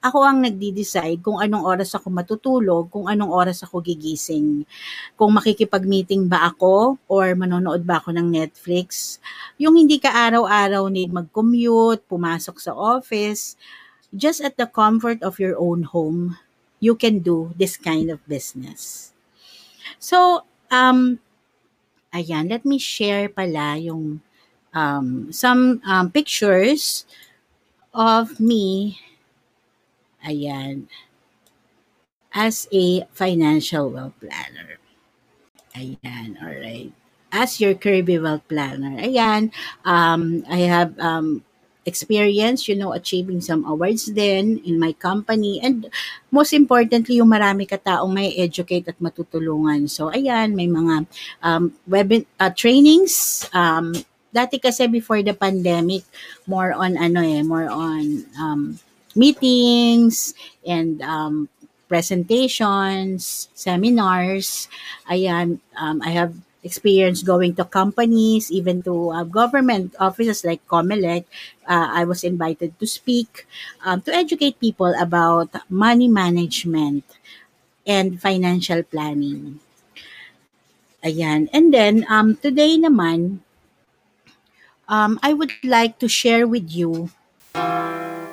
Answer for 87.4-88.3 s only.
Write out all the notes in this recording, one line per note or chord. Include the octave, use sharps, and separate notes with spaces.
E3 G3 F4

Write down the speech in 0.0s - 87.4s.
Ako ang nagdi-decide kung anong oras ako matutulog, kung anong oras ako gigising. Kung makikipag-meeting ba ako or manonood ba ako ng Netflix. Yung hindi ka araw-araw need mag-commute, pumasok sa office, just at the comfort of your own home, you can do this kind of business. So, um, Ayan, let me share pala yung um, some um, pictures of me. Ayan. As a financial wealth planner. Ayan, all right. As your Kirby Wealth Planner. Ayan, um, I have um, experience, you know, achieving some awards then in my company. And most importantly, yung marami kataong may educate at matutulungan. So, ayan, may mga um, web uh, trainings. Um, dati kasi before the pandemic, more on ano eh, more on um, meetings and um, presentations, seminars. Ayan, um, I have experience going to companies, even to uh, government offices like COMELEC. Uh, I was invited to speak um, to educate people about money management and financial planning. Ayan. And then, um, today naman, um, I would like to share with you